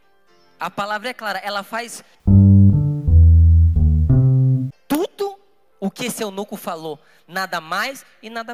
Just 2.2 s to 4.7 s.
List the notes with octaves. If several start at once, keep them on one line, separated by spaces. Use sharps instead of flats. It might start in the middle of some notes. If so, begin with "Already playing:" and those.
G2
D3
E2
D#2
C3